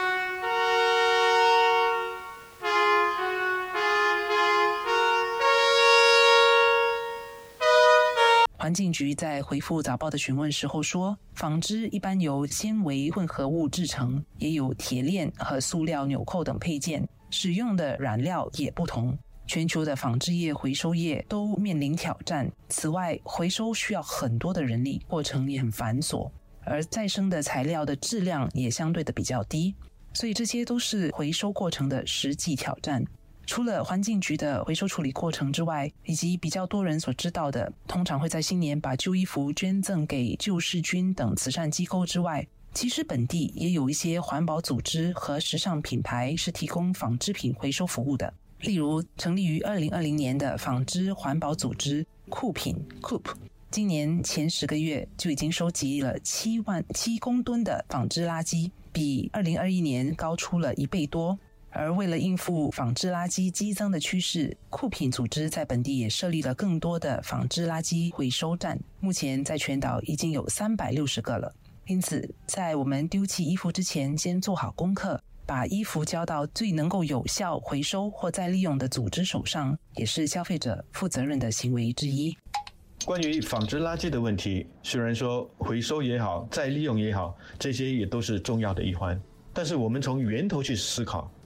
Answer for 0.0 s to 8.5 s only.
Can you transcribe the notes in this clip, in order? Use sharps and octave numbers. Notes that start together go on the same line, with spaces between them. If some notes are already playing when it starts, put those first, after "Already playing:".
Already playing: F#4
F#4 A#4
F4 G#4
F#4
F4 G#4
F4 G#4
F#4 A#4
A#4 C#5
B4 D#5
A#4 C#5